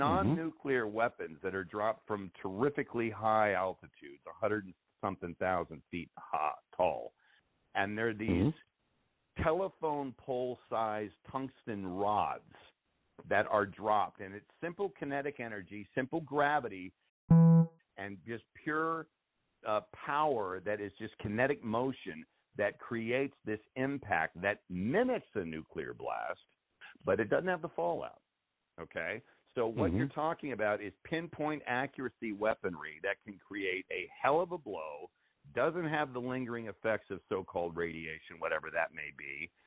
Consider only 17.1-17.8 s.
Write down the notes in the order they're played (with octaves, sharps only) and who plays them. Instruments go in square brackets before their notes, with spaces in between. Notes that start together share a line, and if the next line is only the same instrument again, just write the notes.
[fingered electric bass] E3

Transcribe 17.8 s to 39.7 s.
and just pure uh, power that is just kinetic motion that creates this impact that mimics a nuclear blast, but it doesn't have the fallout. Okay? So what Mhm. you're talking about is pinpoint accuracy weaponry that can create a hell of a blow, doesn't have the lingering effects of so-called radiation, whatever that may be,